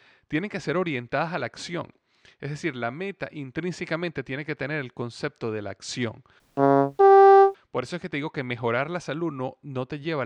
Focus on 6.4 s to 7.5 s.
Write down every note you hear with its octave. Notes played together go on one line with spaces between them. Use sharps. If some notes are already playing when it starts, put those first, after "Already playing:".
C#3
G4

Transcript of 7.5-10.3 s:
Por eso es que te digo que mejorar la salud no, no te lleva a